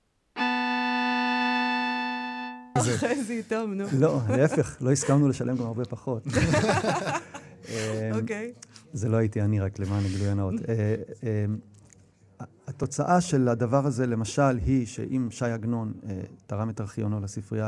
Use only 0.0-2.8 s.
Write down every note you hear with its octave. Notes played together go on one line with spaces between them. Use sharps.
B3 A5